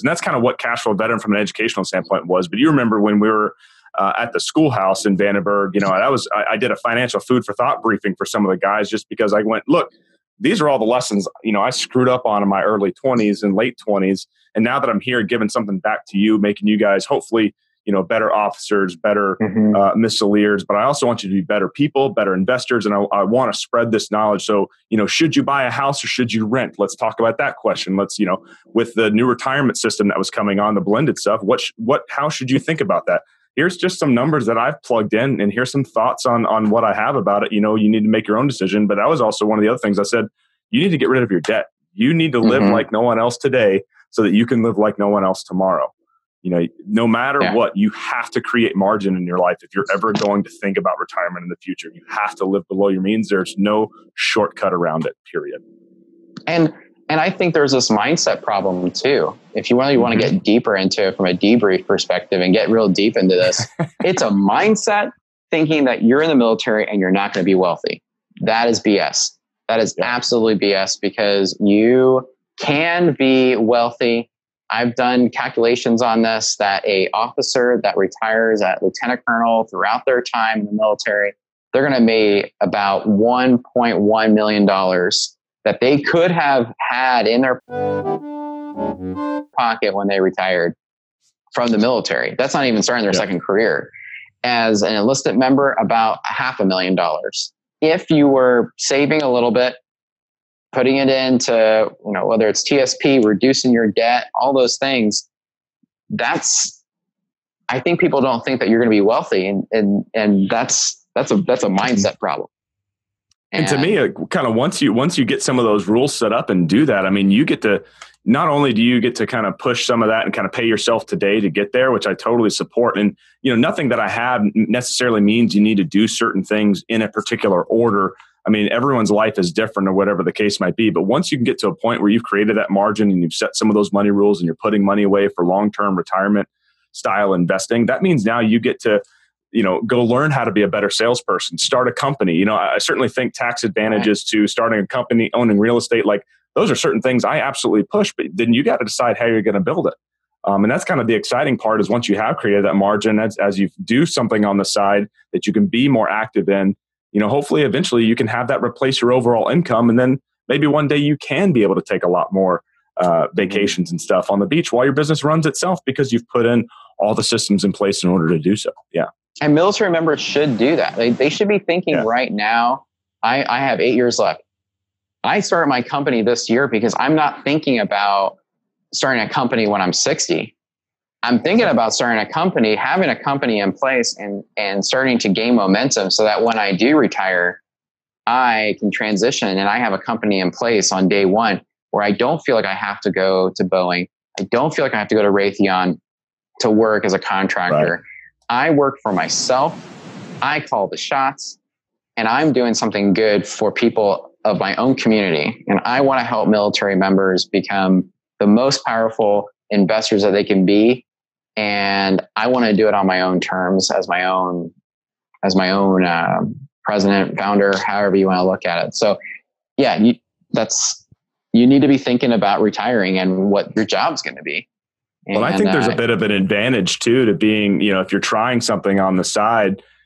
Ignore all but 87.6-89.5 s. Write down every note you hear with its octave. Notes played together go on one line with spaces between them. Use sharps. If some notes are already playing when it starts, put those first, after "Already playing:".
G2 D3 B3 B4
A2 D#3 G3 B3 E4 G4
D4
D#2 A2 F#3 G#3 C#4 D4
F#2
D4 C5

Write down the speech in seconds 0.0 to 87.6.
And that's kind of what Cash Flow Veteran from an educational standpoint was. But you remember when we were uh, at the schoolhouse in Vandenberg, you know, that was I, I did a financial food for thought briefing for some of the guys just because I went, look, these are all the lessons you know I screwed up on in my early 20s and late 20s, and now that I'm here, giving something back to you, making you guys hopefully you know better officers better mm-hmm. uh, missileers but i also want you to be better people better investors and i, I want to spread this knowledge so you know should you buy a house or should you rent let's talk about that question let's you know with the new retirement system that was coming on the blended stuff what sh- what how should you think about that here's just some numbers that I've plugged in and here's some thoughts on on what I have about it. You know, you need to make your own decision. But that was also one of the other things I said, you need to get rid of your debt. You need to live mm-hmm. like no one else today so that you can live like no one else tomorrow. You know, no matter yeah. what, you have to create margin in your life if you're ever going to think about retirement in the future. You have to live below your means. There's no shortcut around it, period. And and I think there's this mindset problem too. If you really want to mm-hmm. get deeper into it from a debrief perspective and get real deep into this, it's a mindset thinking that you're in the military and you're not going to be wealthy. That is BS. That is absolutely BS because you can be wealthy. I've done calculations on this that a officer that retires at lieutenant colonel throughout their time in the military, they're going to make about 1.1 million dollars that they could have had in their